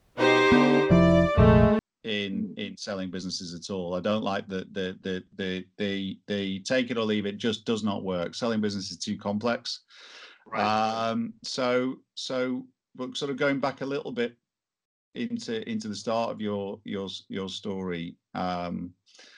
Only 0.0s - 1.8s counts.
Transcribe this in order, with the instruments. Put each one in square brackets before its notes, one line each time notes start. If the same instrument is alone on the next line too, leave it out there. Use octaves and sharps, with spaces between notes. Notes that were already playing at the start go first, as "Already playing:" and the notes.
[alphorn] B2 [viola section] D#4 G4 C5
[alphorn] D3 [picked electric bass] B3
[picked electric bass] F1 F2 F3 [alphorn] E4 [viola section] D5
[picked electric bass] F1 A#1 [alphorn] G#3 [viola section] A3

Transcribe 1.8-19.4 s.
in mm. in selling businesses at all. I don't like the the the the the, the take it or leave it just does not work. Selling business is too complex. Right. Um, so so but sort of going back a little bit into into the start of your your your story um,